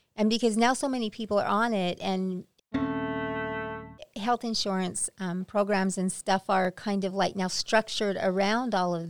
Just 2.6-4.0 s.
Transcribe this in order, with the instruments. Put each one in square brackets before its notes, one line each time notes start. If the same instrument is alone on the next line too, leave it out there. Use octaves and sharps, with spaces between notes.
[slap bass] D#1 C4 C#4 [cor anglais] A3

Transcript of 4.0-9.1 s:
health insurance um, programs and stuff are kind of like now structured around all of